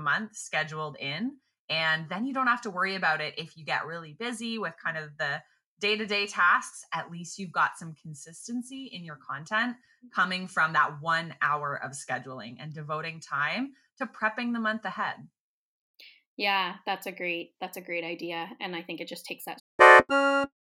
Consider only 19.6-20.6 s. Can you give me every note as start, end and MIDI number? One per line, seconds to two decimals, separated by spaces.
19.80 19.99 66
19.80 19.99 69
19.80 19.99 72
19.80 19.99 74
19.80 19.99 75
20.10 20.43 61
20.10 20.43 89